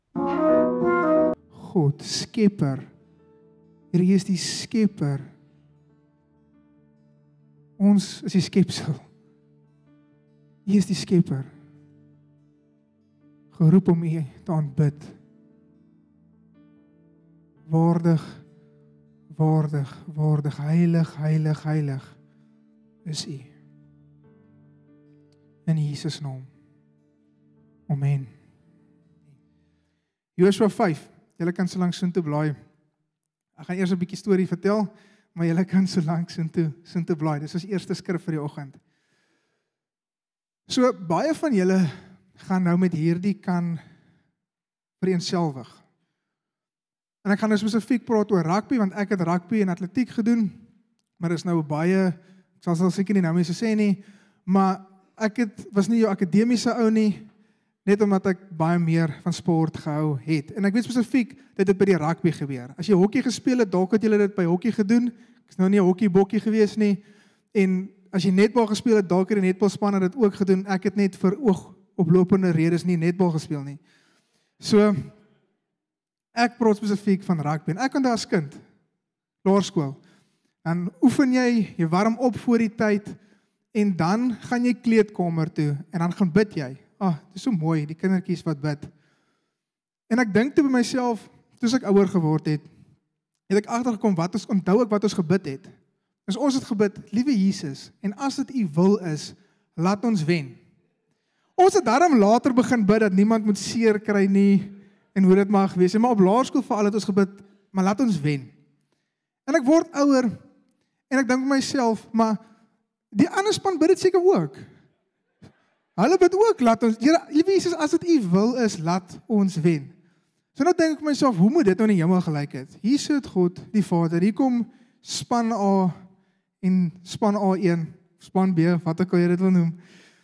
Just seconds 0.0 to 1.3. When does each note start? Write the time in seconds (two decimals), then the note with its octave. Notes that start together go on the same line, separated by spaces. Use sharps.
0.15 F3 C#4
0.33 F4
0.37 D#4
0.48 B3 F#4
0.81 F3 F4
1.03 D#4
1.15 B3 F#4